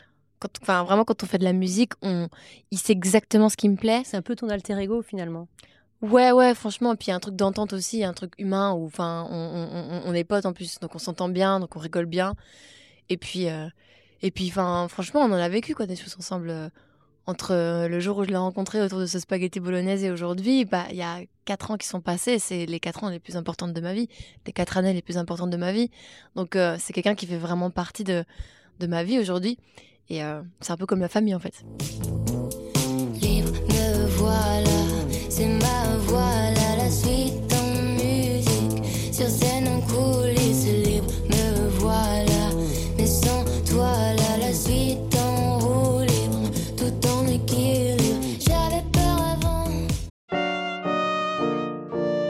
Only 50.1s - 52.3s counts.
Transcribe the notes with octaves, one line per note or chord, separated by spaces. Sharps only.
F#3 D4 F#4 F5
F#3 D4 F#4 D#5
D3 F3 A#3
D3 F3 A#3 D5